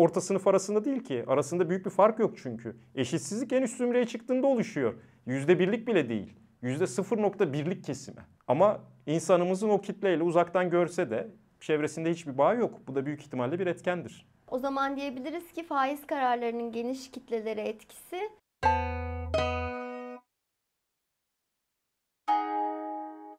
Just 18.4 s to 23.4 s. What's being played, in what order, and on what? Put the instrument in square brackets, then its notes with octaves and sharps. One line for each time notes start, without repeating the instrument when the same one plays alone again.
[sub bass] E2 [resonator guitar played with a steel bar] B3 [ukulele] C5 A5
[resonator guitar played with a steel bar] B3 D#5
[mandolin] D#4 F#4 G#4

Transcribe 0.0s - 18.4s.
orta sınıf arasında değil ki. Arasında büyük bir fark yok çünkü. Eşitsizlik en üst zümreye çıktığında oluşuyor. Yüzde birlik bile değil. Yüzde 0.1'lik kesime. Ama İnsanımızın o kitleyle uzaktan görse de çevresinde hiçbir bağ yok. Bu da büyük ihtimalle bir etkendir. O zaman diyebiliriz ki faiz kararlarının geniş kitlelere etkisi